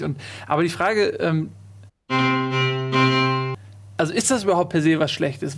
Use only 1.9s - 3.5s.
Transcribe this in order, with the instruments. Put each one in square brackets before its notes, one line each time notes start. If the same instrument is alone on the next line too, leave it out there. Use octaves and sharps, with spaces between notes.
[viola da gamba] C3 C4
C3 C4
C3 C4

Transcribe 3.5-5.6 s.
also ist das überhaupt per se was Schlechtes?